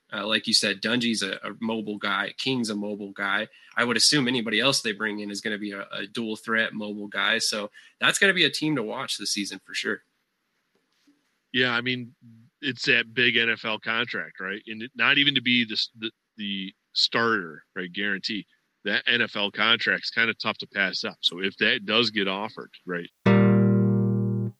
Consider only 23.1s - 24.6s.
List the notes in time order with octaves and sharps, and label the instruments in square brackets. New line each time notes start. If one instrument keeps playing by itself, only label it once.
[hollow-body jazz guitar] A#2 G3 A#3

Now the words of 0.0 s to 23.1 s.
Uh, like you said, Dungey's a, a, mobile guy. King's a mobile guy. I would assume anybody else they bring in is going to be a, a dual threat mobile guy. So that's going to be a team to watch this season for sure. Yeah, I mean, it's that big NFL contract, right? And not even to be the, the, the starter, right? Guarantee that NFL contract's kind of tough to pass up. So if that does get offered, right?